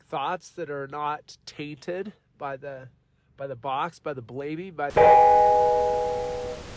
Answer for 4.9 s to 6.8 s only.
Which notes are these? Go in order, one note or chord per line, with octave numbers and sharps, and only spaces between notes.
G#4 B4 C#5 D#5 G5 G#5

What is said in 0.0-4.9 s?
thoughts that are not tainted by the by the box, by the blaming, by